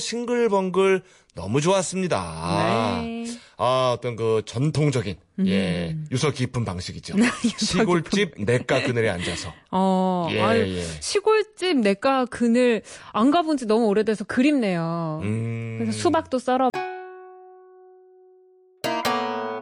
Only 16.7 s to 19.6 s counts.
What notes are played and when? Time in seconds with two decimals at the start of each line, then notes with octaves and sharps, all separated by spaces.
16.74 F#4 G#5
18.84 A#3 D#4 E4
19.05 A2 A#3 B3 A#5